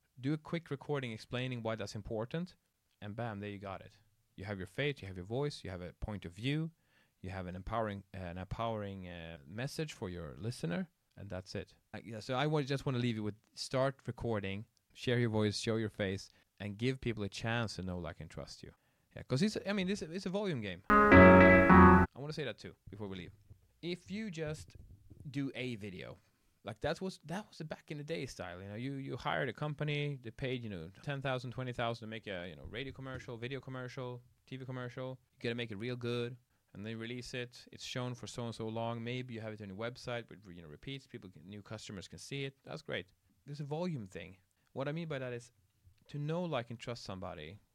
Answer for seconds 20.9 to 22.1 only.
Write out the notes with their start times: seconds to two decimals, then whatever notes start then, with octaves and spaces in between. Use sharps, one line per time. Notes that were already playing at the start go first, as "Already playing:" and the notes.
Already playing: G#3 C#4
21.11 F#2 E4
21.41 E4
21.69 F2 F#3